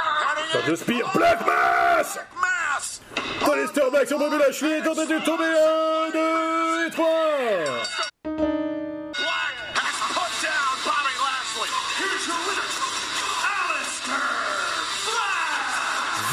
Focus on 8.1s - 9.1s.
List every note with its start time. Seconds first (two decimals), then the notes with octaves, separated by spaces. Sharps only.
8.25 D#4
8.38 D#4
8.42 D4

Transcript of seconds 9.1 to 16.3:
Black has put down Bobby Lashley. Here's your winner, Alistair Black!